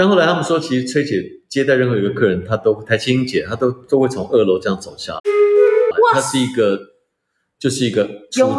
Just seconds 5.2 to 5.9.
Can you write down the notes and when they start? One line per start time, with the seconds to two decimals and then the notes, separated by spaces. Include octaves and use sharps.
5.26 G#4
5.56 B4
5.67 A4